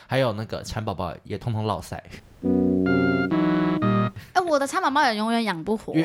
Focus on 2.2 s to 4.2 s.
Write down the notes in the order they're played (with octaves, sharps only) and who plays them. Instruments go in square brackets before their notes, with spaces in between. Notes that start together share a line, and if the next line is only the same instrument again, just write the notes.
[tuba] F#2 [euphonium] B3
[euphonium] C3 [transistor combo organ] F5
[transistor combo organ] E3 F#3 [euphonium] D#4
[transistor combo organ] A#2 D#5 [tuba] G3